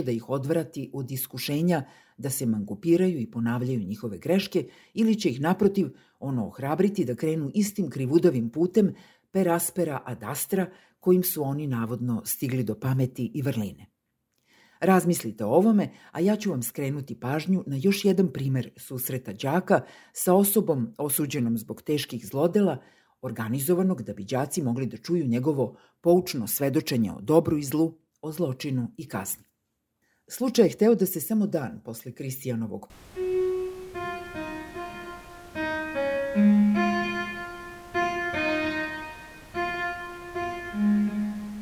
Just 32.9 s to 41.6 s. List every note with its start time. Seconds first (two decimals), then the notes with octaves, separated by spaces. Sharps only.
33.15 F#4
33.95 F4
34.35 D#4
34.75 F4
35.56 D#4
35.95 C#4
36.35 G#3
36.76 F4
37.95 F4
38.35 D#4
39.55 F4
40.35 F4
40.74 G#3